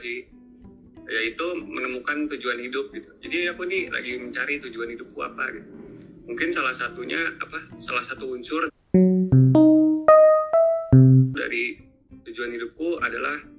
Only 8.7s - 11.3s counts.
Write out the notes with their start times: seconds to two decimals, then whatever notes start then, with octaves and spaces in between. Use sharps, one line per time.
8.94 F#3
9.32 C3
9.55 D#4
10.08 D#5
10.53 E5
10.93 C3